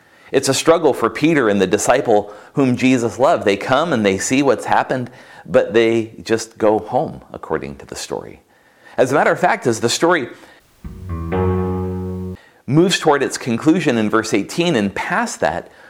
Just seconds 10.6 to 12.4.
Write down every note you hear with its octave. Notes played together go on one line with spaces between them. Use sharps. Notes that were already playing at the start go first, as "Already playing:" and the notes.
F#2
E2
F#2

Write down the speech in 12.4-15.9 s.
moves toward its conclusion in verse 18 and past that,